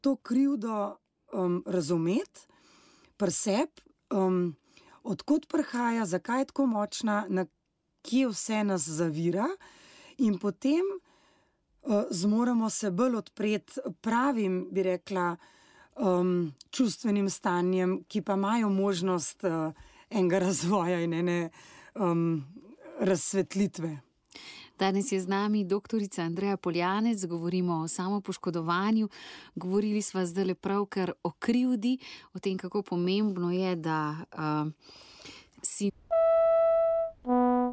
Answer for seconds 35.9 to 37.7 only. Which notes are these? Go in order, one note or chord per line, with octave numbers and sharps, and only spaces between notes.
E5
B3